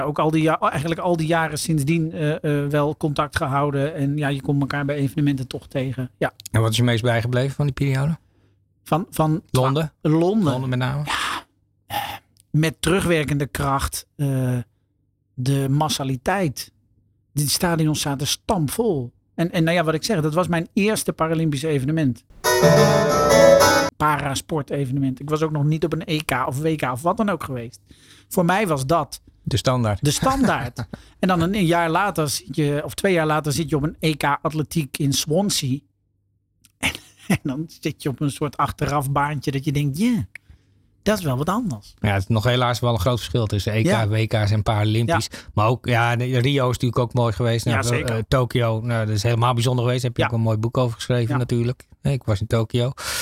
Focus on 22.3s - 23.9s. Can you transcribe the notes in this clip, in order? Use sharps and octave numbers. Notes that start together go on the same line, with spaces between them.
F#4 A#4 B4 D#5
E2 D3 A3
D3 G#3 A3
C2 C4
E2 A3 C#5 B5
C#4 D#4 G4 A4 B4 C#5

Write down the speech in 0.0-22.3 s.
Ook al die, ja, eigenlijk al die jaren sindsdien eh, eh, wel contact gehouden. En ja, je komt elkaar bij evenementen toch tegen. Ja, En wat is je meest bijgebleven van die periode? van, van Londen? Londen. Londen met name? met terugwerkende kracht eh, de massaliteit. Die stadions zaten stampvol. En, en nou ja, wat ik zeg, dat was mijn eerste Paralympische evenement.